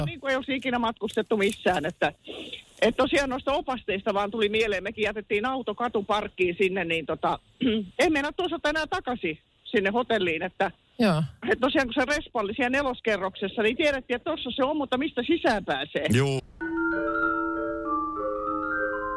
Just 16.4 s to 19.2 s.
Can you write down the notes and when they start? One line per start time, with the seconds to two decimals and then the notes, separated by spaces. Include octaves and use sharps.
16.61 E4 F#6
16.77 F6
16.91 A4 D5 F#6
17.07 E6
17.14 F6
17.23 E4 E6
17.54 A4 D5
17.85 D#4 D6
18.16 G#4 C5 E6
18.35 D#6
18.47 D#4 E6
18.63 F6
18.71 G6
18.77 G#4 C5 F#6
18.93 C6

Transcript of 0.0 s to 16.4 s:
niin kuin ei olisi ikinä matkustettu missään, että, että tosiaan noista opasteista vaan tuli mieleen, mekin jätettiin auto katuparkkiin sinne, niin tota, ei mennä tuossa enää takaisin sinne hotelliin, että Joo. että tosiaan kun se respa oli siellä neloskerroksessa, niin tiedettiin, että tuossa se on, mutta mistä sisään pääsee? Juu.